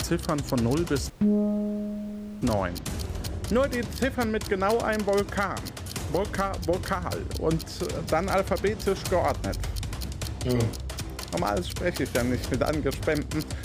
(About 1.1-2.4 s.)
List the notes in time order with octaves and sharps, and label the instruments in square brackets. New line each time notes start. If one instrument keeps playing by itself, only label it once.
[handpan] G#3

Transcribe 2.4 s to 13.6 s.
9. Nur die Ziffern mit genau einem Vulkan. Vulka Vokal und äh, dann alphabetisch geordnet. Ja. Normal spreche ich ja nicht mit Angespannten,